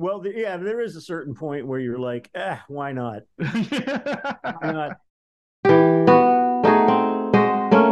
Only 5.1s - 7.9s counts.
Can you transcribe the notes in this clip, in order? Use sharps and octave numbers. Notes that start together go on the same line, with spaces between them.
E3 G4
B3 F#4
A3 D#4 F#4 G#4
C4
G#3 F#4 C5 D#5
A3 A#3 C#4